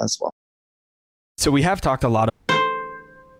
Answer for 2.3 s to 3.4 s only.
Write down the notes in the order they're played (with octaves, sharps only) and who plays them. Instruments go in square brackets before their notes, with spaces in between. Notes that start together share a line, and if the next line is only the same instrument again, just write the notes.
[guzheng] C5